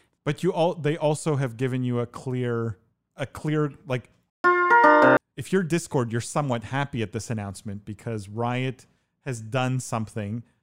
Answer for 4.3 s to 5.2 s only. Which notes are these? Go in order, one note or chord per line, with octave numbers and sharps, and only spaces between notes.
F4
A#4
D4
C3